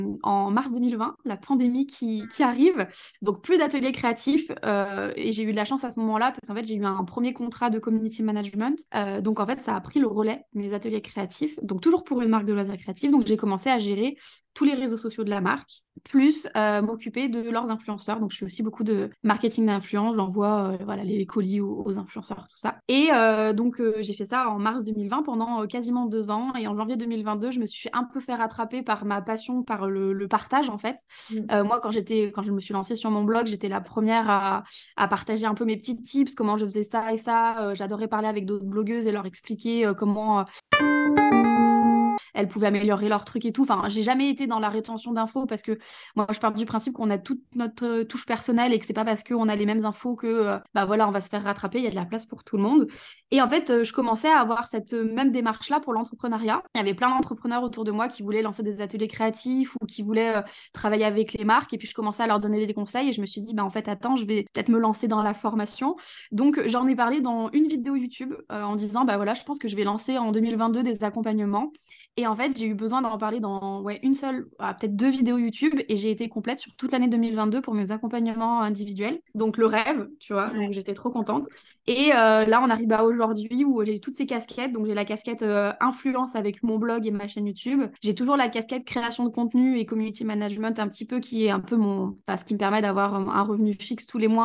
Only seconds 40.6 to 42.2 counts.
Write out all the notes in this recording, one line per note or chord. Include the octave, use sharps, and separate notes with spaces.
D5
D4 C5
D4
G#4
A#3 G4
G#4
A#3
A#3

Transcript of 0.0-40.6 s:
en mars 2020, la pandémie qui arrive. Donc, plus d'ateliers créatifs. et j'ai eu de la chance à ce moment-là, parce qu'en fait, j'ai eu un premier contrat de community management. donc, en fait, ça a pris le relais, mes ateliers créatifs. Donc, toujours pour une marque de loisirs créatifs. Donc, j'ai commencé à gérer tous les réseaux sociaux de la marque, plus euh, m'occuper de leurs influenceurs. Donc, je fais aussi beaucoup de marketing d'influence. J'envoie euh, voilà, les colis aux, influenceurs, tout ça. Et euh, donc, j'ai fait ça en mars 2020 pendant quasiment deux ans. Et en janvier 2022, je me suis un peu fait rattraper par ma passion, par le, partage, en fait. Mm. moi, quand, j'étais, quand je me suis lancée sur mon blog, j'étais la première à, à, partager un peu mes petits tips, comment je faisais ça et ça. J'adorais parler avec d'autres blogueuses et leur expliquer comment